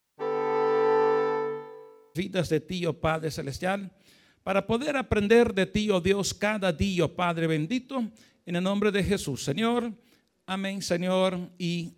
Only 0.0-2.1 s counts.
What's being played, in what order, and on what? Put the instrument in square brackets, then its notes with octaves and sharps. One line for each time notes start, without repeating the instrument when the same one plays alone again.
[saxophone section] D3 B3 G4 A4